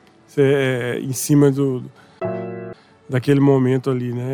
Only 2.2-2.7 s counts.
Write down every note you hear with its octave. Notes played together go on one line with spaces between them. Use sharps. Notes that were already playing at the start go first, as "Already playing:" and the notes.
A#2 F#3 E5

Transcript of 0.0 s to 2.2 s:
Você, é, em cima do